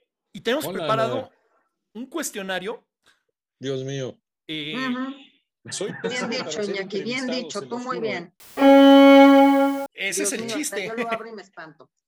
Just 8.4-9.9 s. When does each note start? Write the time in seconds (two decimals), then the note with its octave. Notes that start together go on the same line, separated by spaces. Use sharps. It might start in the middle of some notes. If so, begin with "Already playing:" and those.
8.58 C#4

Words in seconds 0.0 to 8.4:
y tenemos Hola, preparado Ana. un cuestionario. Dios mío. eh. Soy Bien dicho, Iñaki, bien dicho, tú muy bien.